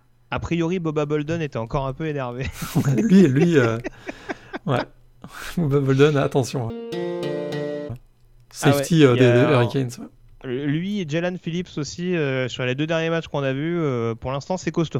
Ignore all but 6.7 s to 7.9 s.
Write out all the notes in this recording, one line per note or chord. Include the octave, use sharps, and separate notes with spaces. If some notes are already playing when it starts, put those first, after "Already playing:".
Already playing: A#3
F3
D3
D3